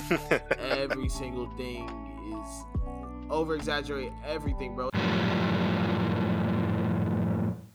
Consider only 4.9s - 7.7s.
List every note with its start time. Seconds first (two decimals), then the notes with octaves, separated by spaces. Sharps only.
4.94 F#2 A2 F3 G3